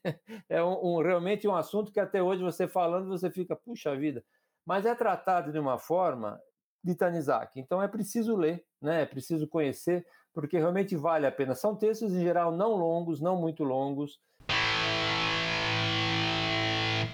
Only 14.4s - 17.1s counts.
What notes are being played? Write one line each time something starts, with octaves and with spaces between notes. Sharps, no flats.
A2 E3